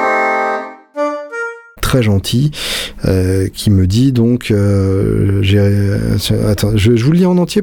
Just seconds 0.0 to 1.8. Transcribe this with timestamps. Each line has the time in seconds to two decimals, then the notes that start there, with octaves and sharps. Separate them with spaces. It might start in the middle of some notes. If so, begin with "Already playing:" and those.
Already playing: A3 C4 D#4 G4
0.96 D4 D5
1.32 A#4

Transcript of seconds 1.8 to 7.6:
très gentil, qui me dit donc, attends, je, je, vous le lis en entier